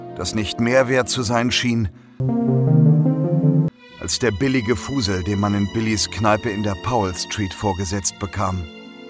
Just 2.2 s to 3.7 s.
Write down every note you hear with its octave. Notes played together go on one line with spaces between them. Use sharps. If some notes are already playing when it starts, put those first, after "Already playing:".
Already playing: C3
A#3
C3
D#3
D3
C4
F3
D3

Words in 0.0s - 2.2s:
das nicht mehr wert zu sein schien,